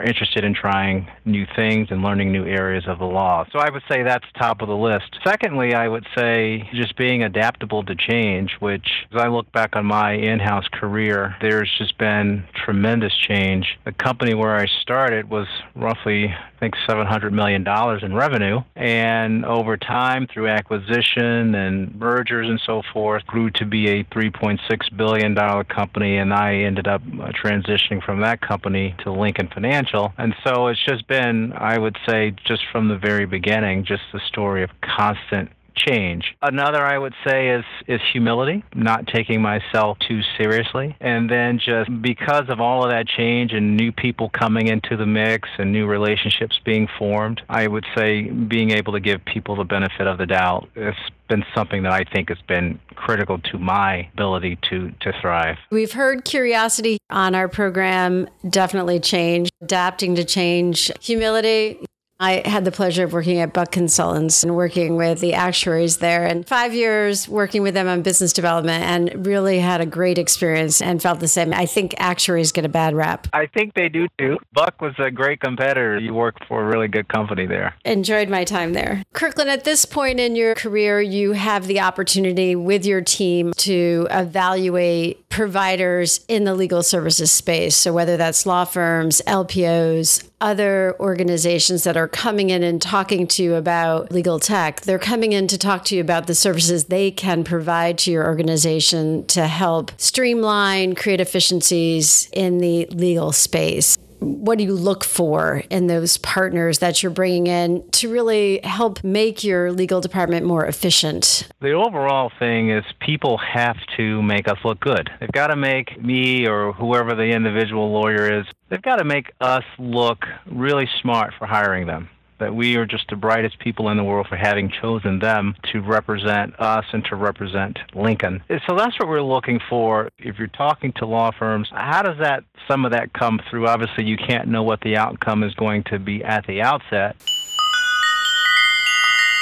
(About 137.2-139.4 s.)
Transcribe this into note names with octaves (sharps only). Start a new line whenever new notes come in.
F#7
D#6
F#6
A#6
G7
B6
C7
F7
D#6
A#6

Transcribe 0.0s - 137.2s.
interested in trying new things and learning new areas of the law. So I would say that's top of the list. Secondly, I would say just being adaptable to change, which as I look back on my in-house career, there's just been tremendous change. The company where I started was roughly think $700 million in revenue. And over time, through acquisition and mergers and so forth, grew to be a $3.6 billion company. And I ended up uh, transitioning from that company to Lincoln Financial. And so it's just been, I would say, just from the very beginning, just the story of constant change. Another I would say is is humility, not taking myself too seriously. And then just because of all of that change and new people coming into the mix and new relationships being formed, I would say being able to give people the benefit of the doubt has been something that I think has been critical to my ability to to thrive. We've heard curiosity on our program definitely change, adapting to change, humility, I had the pleasure of working at Buck Consultants and working with the actuaries there and five years working with them on business development and really had a great experience and felt the same. I think actuaries get a bad rap. I think they do too. Buck was a great competitor. You worked for a really good company there. Enjoyed my time there. Kirkland, at this point in your career, you have the opportunity with your team to evaluate providers in the legal services space. So whether that's law firms, LPOs, other organizations that are coming in and talking to you about legal tech. They're coming in to talk to you about the services they can provide to your organization to help streamline, create efficiencies in the legal space what do you look for in those partners that you're bringing in to really help make your legal department more efficient? The overall thing is people have to make us look good. They've got to make me or whoever the individual lawyer is, they've got to make us look really smart for hiring them that we are just the brightest people in the world for having chosen them to represent us and to represent Lincoln. So that's what we're looking for. If you're talking to law firms, how does that some of that come through? Obviously, you can't know what the outcome is going to be at the outset,